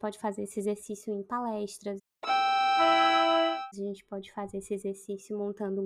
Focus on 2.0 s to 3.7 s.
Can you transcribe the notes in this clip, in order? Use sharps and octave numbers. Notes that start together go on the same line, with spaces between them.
G5 E6
E4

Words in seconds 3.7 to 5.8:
a gente pode fazer esse exercício montando